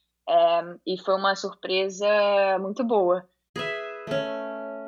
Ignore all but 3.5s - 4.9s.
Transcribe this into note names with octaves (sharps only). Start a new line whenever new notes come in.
G#4 B4 E5
A3 C#4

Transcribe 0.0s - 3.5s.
É, e foi uma surpresa muito boa.